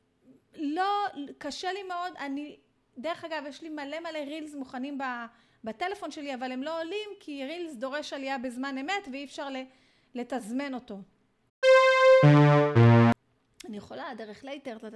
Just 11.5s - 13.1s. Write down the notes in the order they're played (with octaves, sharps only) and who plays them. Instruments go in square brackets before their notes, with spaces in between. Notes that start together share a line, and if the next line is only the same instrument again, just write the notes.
[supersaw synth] C5
D3
A#2